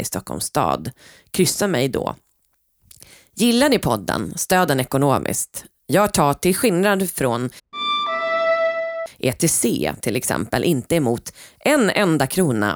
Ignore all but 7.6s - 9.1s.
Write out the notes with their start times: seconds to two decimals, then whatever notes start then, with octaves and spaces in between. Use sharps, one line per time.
7.75 D6
8.09 E5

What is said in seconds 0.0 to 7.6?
Stockholms stad. Kryssa mig då. Gillar ni podden, stöd den ekonomiskt. Jag tar till skillnad från